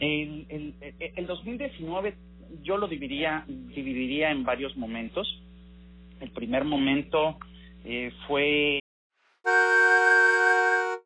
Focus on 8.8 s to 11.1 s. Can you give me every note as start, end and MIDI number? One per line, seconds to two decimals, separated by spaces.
9.46 10.93 66
9.46 10.93 70
9.46 10.93 78
9.46 10.78 91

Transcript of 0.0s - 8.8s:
el, el, el 2019 yo lo dividiría, dividiría en varios momentos. El primer momento eh, fue